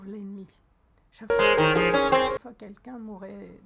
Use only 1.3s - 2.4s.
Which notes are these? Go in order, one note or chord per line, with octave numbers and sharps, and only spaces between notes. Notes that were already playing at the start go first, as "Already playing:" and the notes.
Already playing: A#4 C#5
G#3 C5
D#3 A#4
F3 G#4
C#4
C4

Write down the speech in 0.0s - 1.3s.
l'ennemi. Chaque